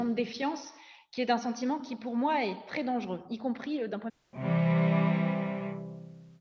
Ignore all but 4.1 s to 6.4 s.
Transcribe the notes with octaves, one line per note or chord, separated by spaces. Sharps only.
C3 E3 G3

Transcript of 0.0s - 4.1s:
de défiance qui est un sentiment qui pour moi est très dangereux, y compris euh, d'un point